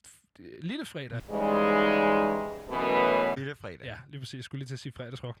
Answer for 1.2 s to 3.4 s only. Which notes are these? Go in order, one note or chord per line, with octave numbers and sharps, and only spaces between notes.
G#2 C#3 E3 G3 G#3
F#2 B2 E3 A3 B3 C#4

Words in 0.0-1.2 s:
Lille Fredag.